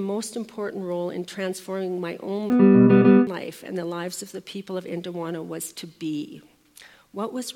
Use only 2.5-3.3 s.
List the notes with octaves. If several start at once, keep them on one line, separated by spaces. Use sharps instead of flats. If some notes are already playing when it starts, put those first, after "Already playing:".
Already playing: B3
G3
B2
G3 B3
G3 B3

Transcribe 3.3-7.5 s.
life and the lives of the people of Indawana was to be what was